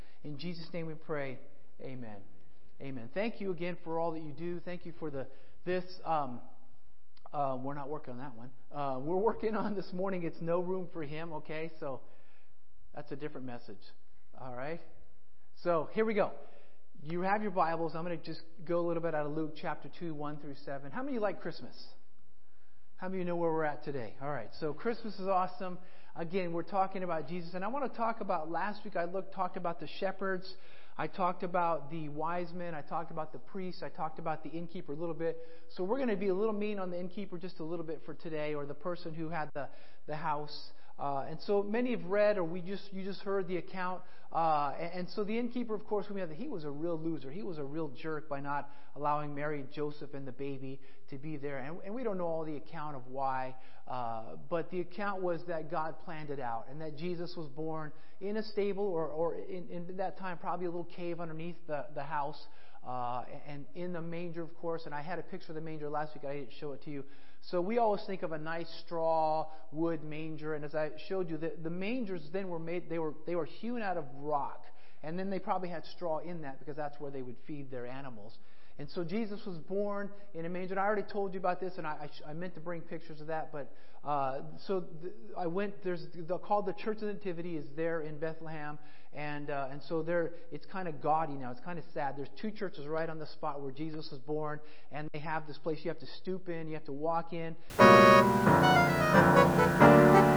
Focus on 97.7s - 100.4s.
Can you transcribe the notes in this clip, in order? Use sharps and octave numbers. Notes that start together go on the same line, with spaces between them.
C#2 B2 G3 A#3 C#5 D#5
F#1 F2 D3
F#5
F5
E5
D#5
F#1 F2 D3 C5 D5
B4 C#5
A4 B4
D2 D3 F#3 A#3 D4 G#4 A#4
G4 A4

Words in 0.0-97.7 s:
In Jesus' name we pray. Amen. Amen. Thank you again for all that you do. Thank you for the this. Um, uh, we're not working on that one. Uh, we're working on this morning. It's no room for him. Okay, so that's a different message. All right. So here we go. You have your Bibles. I'm going to just go a little bit out of Luke chapter 2, 1 through 7. How many of you like Christmas? How many of you know where we're at today? All right. So Christmas is awesome. Again, we're talking about Jesus. And I want to talk about last week I looked talked about the shepherds. I talked about the wise men. I talked about the priests. I talked about the innkeeper a little bit. So we're going to be a little mean on the innkeeper just a little bit for today, or the person who had the, the house. Uh, and so many have read, or we just you just heard the account. Uh, and, and, so the innkeeper, of course, we have that he was a real loser. He was a real jerk by not allowing Mary, Joseph, and the baby to be there. And, and we don't know all the account of why, uh, but the account was that God planned it out, and that Jesus was born in a stable, or, or in, in that time probably a little cave underneath the the house. Uh, and in the manger, of course, and I had a picture of the manger last week. I didn't show it to you. So we always think of a nice straw wood manger, and as I showed you, the, the mangers then were made. They were they were hewn out of rock, and then they probably had straw in that because that's where they would feed their animals. And so Jesus was born in a manger. And I already told you about this, and I, I, I meant to bring pictures of that. But uh, so the, I went. There's the, called the Church of the Nativity is there in Bethlehem, and uh, and so there it's kind of gaudy now. It's kind of sad. There's two churches right on the spot where Jesus was born, and they have this place you have to stoop in, you have to walk in,